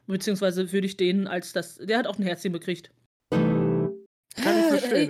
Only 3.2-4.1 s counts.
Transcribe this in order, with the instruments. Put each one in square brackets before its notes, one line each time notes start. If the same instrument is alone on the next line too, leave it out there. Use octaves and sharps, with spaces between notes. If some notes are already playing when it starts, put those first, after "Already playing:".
[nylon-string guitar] C3 E3 G3 A3 D#4 B4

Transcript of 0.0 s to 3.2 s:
Beziehungsweise würde ich den als das, der hat auch ein Herzchen gekriegt.